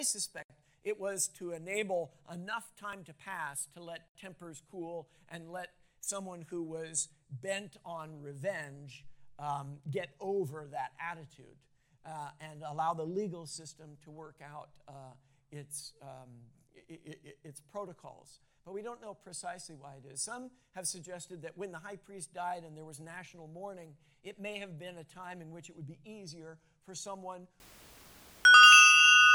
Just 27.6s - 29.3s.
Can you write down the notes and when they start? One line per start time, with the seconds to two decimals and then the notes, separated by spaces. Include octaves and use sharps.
28.45 F#6
28.54 D#6
28.63 F7
28.72 E7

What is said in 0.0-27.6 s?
suspect it was to enable enough time to pass to let tempers cool and let someone who was bent on revenge um, get over that attitude uh, and allow the legal system to work out uh, its, um, its protocols. But we don't know precisely why it is. Some have suggested that when the high priest died and there was national mourning, it may have been a time in which it would be easier for someone